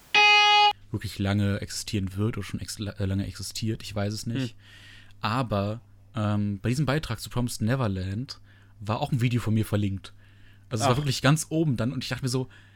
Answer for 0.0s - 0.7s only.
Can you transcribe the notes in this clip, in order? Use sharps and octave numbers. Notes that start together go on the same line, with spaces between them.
G#4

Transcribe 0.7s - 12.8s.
wirklich lange existieren wird oder schon ex lange existiert. Ich weiß es nicht. Hm. Aber ähm, bei diesem Beitrag zu Promised Neverland war auch ein Video von mir verlinkt. Also Ach. es war wirklich ganz oben dann und ich dachte mir so,